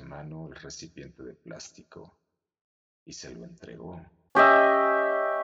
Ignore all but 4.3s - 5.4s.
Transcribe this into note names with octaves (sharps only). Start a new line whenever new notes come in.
C#4 G4 D#5 E5